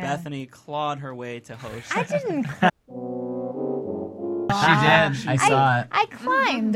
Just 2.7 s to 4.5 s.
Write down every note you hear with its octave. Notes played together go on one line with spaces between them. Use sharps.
B2 F#3 B3 C4 C5
C#3 B3 C4 D#4 G4 A4
F#2 A2 G#3
A2 G#3 C#4 F4